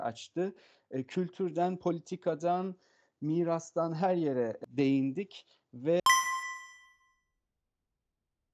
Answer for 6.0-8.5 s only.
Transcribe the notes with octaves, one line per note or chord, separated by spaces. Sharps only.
C6 B6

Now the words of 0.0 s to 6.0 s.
açtı. E, kültürden, politikadan, mirastan her yere değindik ve